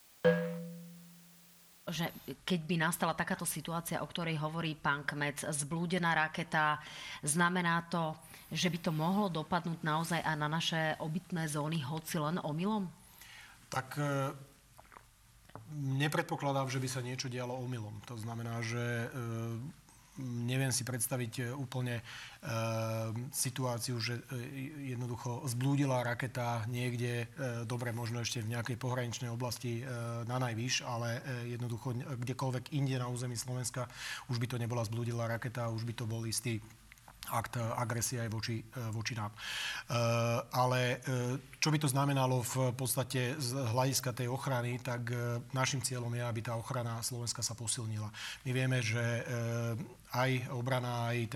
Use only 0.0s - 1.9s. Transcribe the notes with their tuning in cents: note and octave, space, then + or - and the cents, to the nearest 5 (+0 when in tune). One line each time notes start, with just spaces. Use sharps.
F3 -30 B4 +20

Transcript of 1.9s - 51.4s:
že keď by nastala takáto situácia, o ktorej hovorí pán Kmec, zblúdená raketa, znamená to že by to mohlo dopadnúť naozaj aj na naše obytné zóny, hoci len omylom? Tak e, nepredpokladám, že by sa niečo dialo omylom. To znamená, že e, neviem si predstaviť e, úplne e, situáciu, že jednoducho zblúdila raketa niekde, e, dobre, možno ešte v nejakej pohraničnej oblasti e, na najvyš, ale jednoducho kdekoľvek inde na území Slovenska už by to nebola zblúdila raketa, už by to bol istý akt agresie aj voči, e, voči nám. E, ale čo by to znamenalo v podstate z hľadiska tej ochrany, tak našim cieľom je, aby tá ochrana Slovenska sa posilnila. My vieme, že aj obrana, aj